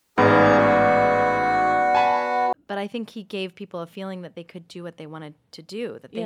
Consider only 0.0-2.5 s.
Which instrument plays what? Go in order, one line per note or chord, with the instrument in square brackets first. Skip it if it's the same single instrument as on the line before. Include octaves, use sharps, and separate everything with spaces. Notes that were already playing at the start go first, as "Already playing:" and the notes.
[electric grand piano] A1 G#2 [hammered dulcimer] B3 D5 [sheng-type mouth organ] G#4 F5 A#5
[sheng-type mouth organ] F#4
[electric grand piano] G#5 A5 B5